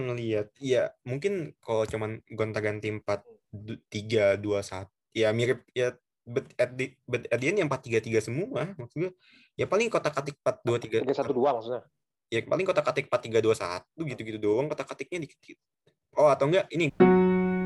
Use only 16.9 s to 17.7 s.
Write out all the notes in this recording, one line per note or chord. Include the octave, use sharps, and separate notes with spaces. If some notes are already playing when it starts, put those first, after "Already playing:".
F#3 F#4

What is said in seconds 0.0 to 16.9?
ngelihat ya mungkin kalau cuman gonta-ganti 4 3 2 1 ya mirip ya but at the, but at the end yang 4 3 3 semua maksud gue ya paling kotak-katik 4 2 3 3-1-2 maksudnya. ya paling kotak-katik 4 3 2 1 gitu-gitu doang kotak-katiknya dikit oh atau enggak ini